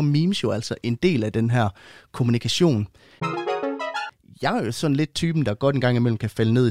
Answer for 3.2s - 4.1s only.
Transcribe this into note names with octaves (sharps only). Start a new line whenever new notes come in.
C#3 E3 A#4 C6 D#6 E6
F4 G#5
F#4 G#4 A#4 C#5 F#5 D#6
C#4 A4
D#5 E5 B5
G#5 A5 F6 F#6